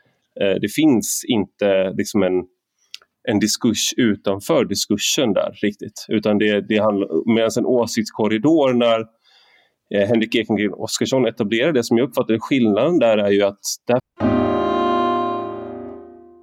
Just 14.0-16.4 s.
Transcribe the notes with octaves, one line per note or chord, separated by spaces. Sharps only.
A1 E2 D#4 F4 G4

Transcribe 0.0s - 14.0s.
eh, det finns inte liksom en, en diskurs utanför diskursen där riktigt. Utan det, det handlar, medan en åsiktskorridor när Eh, Henrik Ekengren Oskarsson etablerade det som jag uppfattade skillnaden där är ju att där